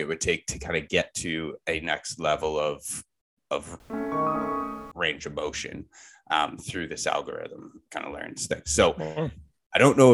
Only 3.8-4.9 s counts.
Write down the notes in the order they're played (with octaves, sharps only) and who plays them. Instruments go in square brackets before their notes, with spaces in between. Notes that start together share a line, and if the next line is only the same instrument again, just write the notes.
[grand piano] A3 C#4
D#3 C#6
D#6
A3 C#4
C#6